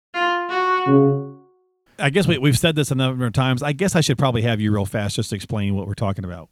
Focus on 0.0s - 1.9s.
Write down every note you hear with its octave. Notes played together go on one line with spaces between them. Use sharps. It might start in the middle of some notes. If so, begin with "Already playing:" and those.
F4
F#4
C#3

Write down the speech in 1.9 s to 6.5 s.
I guess we, we've said this a number of times. I guess I should probably have you real fast just explain what we're talking about